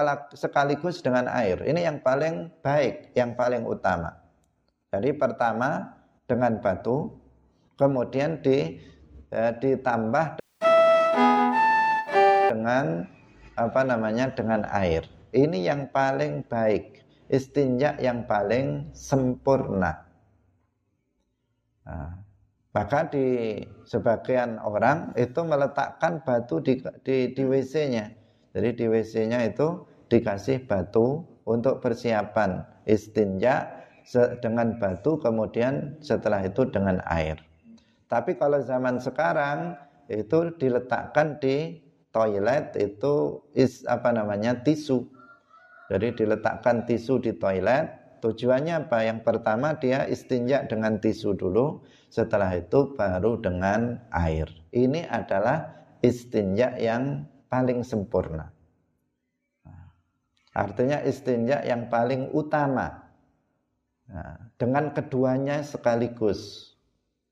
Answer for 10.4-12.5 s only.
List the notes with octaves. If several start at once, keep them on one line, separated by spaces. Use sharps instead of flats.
E5
B3 G#4
A5
G4 D5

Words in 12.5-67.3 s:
dengan apa namanya dengan air. Ini yang paling baik, istinja yang paling sempurna. Nah, maka di sebagian orang itu meletakkan batu di, di, di WC-nya. Jadi di WC-nya itu dikasih batu untuk persiapan istinja dengan batu kemudian setelah itu dengan air. Tapi kalau zaman sekarang itu diletakkan di toilet itu is apa namanya tisu. Jadi diletakkan tisu di toilet Tujuannya apa? Yang pertama dia istinja dengan tisu dulu, setelah itu baru dengan air. Ini adalah istinja yang paling sempurna. Nah, artinya istinja yang paling utama. Nah, dengan keduanya sekaligus.